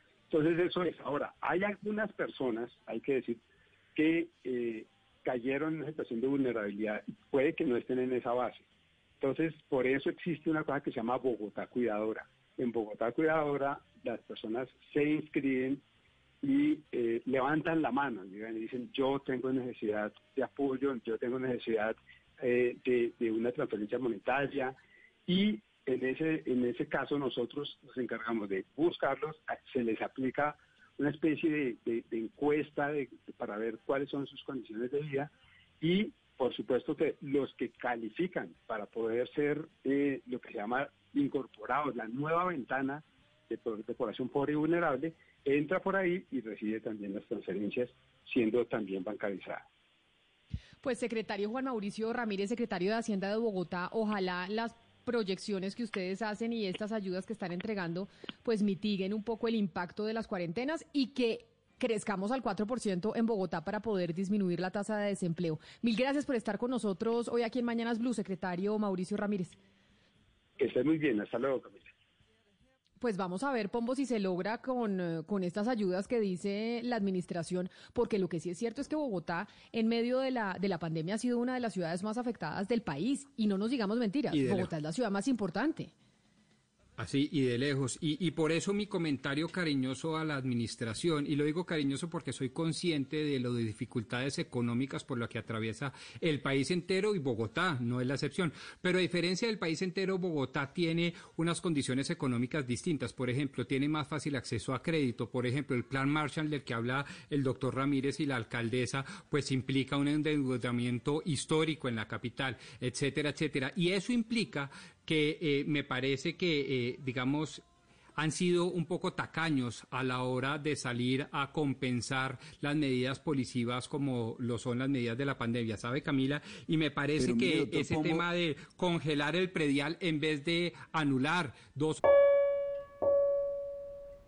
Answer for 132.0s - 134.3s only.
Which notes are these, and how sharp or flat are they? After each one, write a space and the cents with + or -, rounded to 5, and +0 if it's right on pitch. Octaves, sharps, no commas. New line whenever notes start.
C#5 +30
C#5 +30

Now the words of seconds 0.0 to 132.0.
Entonces eso es. Ahora, hay algunas personas, hay que decir, que eh, cayeron en una situación de vulnerabilidad y puede que no estén en esa base. Entonces, por eso existe una cosa que se llama Bogotá Cuidadora. En Bogotá Cuidadora las personas se inscriben y eh, levantan la mano y dicen yo tengo necesidad de apoyo, yo tengo necesidad eh, de, una transferencia monetaria. Y en ese, en ese caso nosotros nos encargamos de buscarlos, se les aplica una especie de, encuesta para ver cuáles son sus condiciones de vida. Y por supuesto que los que califican para poder ser eh, lo que se llama incorporados, la nueva ventana de, de población pobre y vulnerable, entra por ahí y recibe también las transferencias siendo también bancarizada. Pues secretario Juan Mauricio Ramírez, secretario de Hacienda de Bogotá, ojalá las proyecciones que ustedes hacen y estas ayudas que están entregando pues mitiguen un poco el impacto de las cuarentenas y que crezcamos al 4% en Bogotá para poder disminuir la tasa de desempleo. Mil gracias por estar con nosotros hoy aquí en Mañanas Blue, secretario Mauricio Ramírez. Que esté muy bien, hasta luego, Camila. Pues vamos a ver, Pombo, si se logra con, eh, con estas ayudas que dice la administración, porque lo que sí es cierto es que Bogotá, en medio de la, de la pandemia, ha sido una de las ciudades más afectadas del país. Y no nos digamos mentiras, Bogotá es la ciudad más importante. Así y de lejos. Y, y, por eso mi comentario cariñoso a la administración, y lo digo cariñoso porque soy consciente de de dificultades económicas por lo que atraviesa el país entero y Bogotá no es la excepción. Pero a diferencia del país entero, Bogotá tiene unas condiciones económicas distintas. Por ejemplo, tiene más fácil acceso a crédito. Por ejemplo, el plan Marshall del que habla el doctor Ramírez y la alcaldesa, pues implica un endeudamiento histórico en la capital, etcétera, etcétera. Y eso implica que eh, me parece que, eh, digamos, han sido un poco tacaños a la hora de salir a compensar las medidas policivas como lo son las medidas de la pandemia, ¿sabe Camila? Y me parece que ese tema de congelar el predial en vez de anular dos